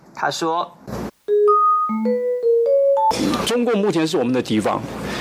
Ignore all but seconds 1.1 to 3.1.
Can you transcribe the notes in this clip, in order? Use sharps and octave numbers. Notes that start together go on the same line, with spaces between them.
G#4
D#6
A3
B4
A#4
C#5
A5